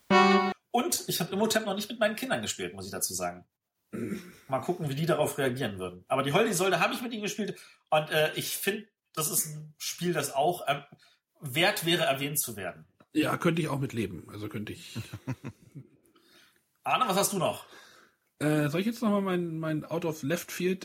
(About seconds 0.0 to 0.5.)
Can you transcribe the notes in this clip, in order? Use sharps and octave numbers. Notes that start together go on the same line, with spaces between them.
G3 F#4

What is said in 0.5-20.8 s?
Und ich habe Imhotep noch nicht mit meinen Kindern gespielt, muss ich dazu sagen. Mal gucken, wie die darauf reagieren würden. Aber die Holde Isolde habe ich mit ihnen gespielt und äh, ich finde, das ist ein Spiel, das auch ähm, wert wäre, erwähnt zu werden. Ja, könnte ich auch mit leben. Also könnte ich. Arne, was hast du noch? äh, soll ich jetzt nochmal mein, mein Out of Left Field?